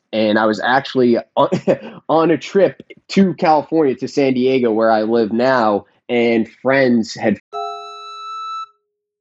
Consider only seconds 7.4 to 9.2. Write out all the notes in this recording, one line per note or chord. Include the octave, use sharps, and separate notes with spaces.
G#4 F5 G5 E6